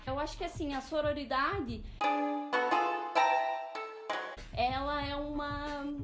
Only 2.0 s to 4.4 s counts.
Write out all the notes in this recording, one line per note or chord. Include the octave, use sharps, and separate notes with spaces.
D4 G#4
B3 F#4 A4
F4 G#4 A4
E5 G5 A5 A#5
A4
F#3 G#3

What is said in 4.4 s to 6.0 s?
ela é uma